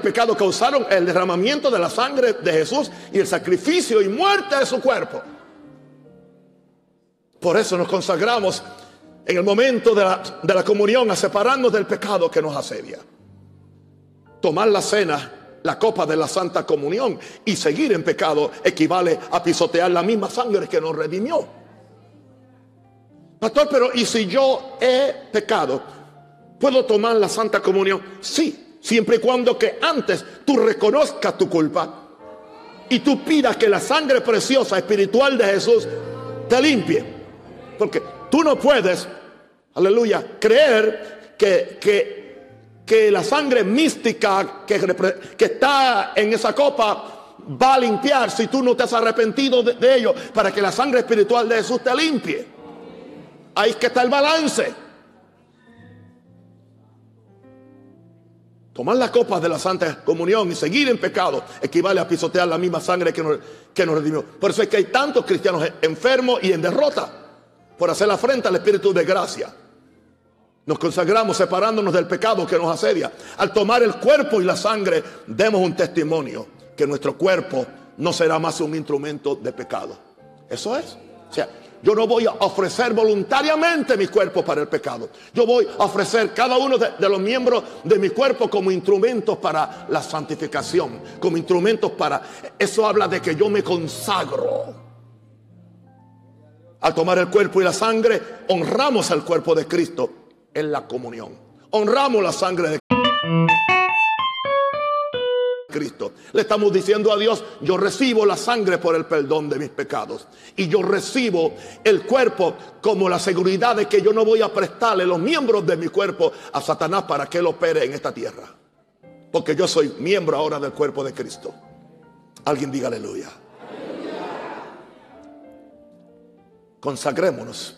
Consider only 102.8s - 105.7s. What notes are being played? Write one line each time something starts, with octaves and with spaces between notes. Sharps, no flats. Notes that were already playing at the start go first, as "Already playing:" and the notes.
B3
D5
E3
A5
F#4
A5
C6
C#5
D5
B4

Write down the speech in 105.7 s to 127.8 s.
Cristo. Le estamos diciendo a Dios, yo recibo la sangre por el perdón de mis pecados. Y yo recibo el cuerpo como la seguridad de que yo no voy a prestarle los miembros de mi cuerpo a Satanás para que él opere en esta tierra. Porque yo soy miembro ahora del cuerpo de Cristo. Alguien diga aleluya. Consagrémonos